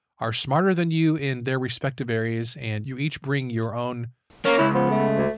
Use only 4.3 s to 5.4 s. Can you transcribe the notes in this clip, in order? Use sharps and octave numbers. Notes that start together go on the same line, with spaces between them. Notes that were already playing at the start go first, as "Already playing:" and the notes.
A#3 C#4
C#2 E4
F3 B3
A3
D2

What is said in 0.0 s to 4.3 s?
are smarter than you in their respective areas, and you each bring your own